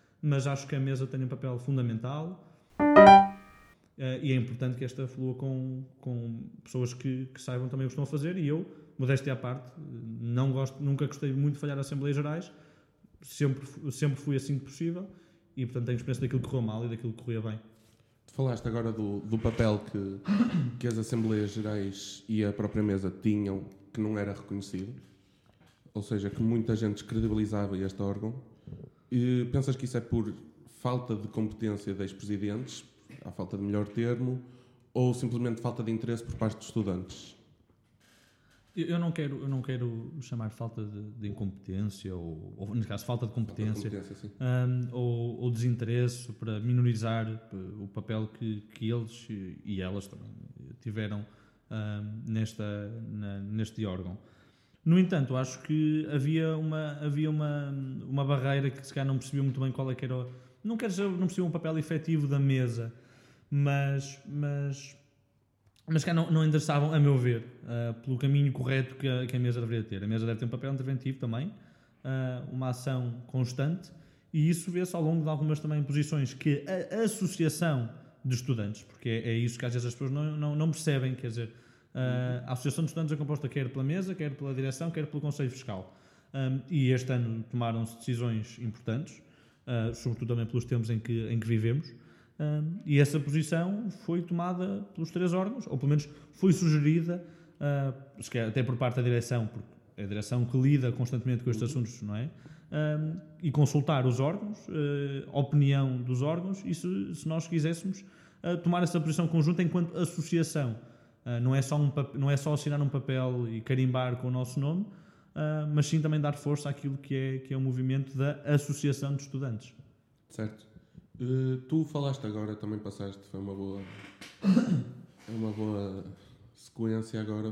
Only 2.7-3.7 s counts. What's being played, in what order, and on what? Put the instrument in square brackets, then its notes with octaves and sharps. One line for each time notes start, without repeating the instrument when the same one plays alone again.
[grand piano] D4
G3 D#5
G5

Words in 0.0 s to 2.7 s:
mas acho que a mesa tem um papel fundamental